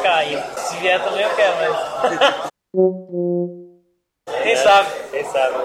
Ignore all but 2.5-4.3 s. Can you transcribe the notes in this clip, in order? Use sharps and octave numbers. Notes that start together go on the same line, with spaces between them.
F#3
F3